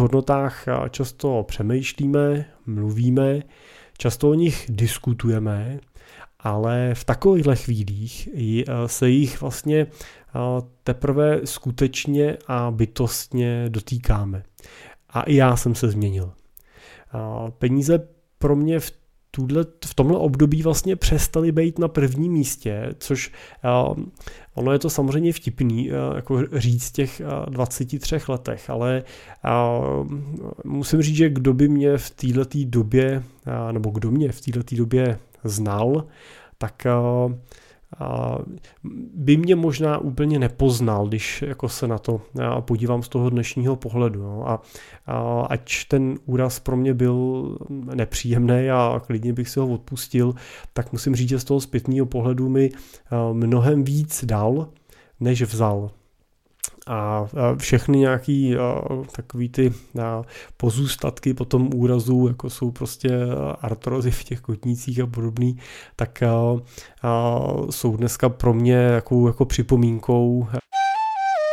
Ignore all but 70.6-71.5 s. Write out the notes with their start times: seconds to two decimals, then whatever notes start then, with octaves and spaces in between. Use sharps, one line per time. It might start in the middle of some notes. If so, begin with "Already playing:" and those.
70.73 G5
70.95 A5
71.16 G5
71.38 D#5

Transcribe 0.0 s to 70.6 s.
hodnotách často přemýšlíme, mluvíme, často o nich diskutujeme, ale v takovýchhle chvílích se jich vlastně teprve skutečně a bytostně dotýkáme. A i já jsem se změnil. Peníze pro mě v v tomhle období vlastně přestali být na prvním místě, což uh, ono je to samozřejmě vtipný jako říct těch uh, 23 letech, ale musím říct, že kdo by mě v této době, nebo kdo mě v této době znal, tak uh, by mě možná úplně nepoznal, když jako se na to podívám z toho dnešního pohledu. No. A, a ať ten úraz pro mě byl nepříjemný a klidně bych si ho odpustil, tak musím říct, že z toho zpětného pohledu mi mnohem víc dal, než vzal a všechny nějaký takový ty pozůstatky po tom úrazu, jako jsou prostě artrozy v těch kotnících a podobný, tak jsou dneska pro mě jako, jako připomínkou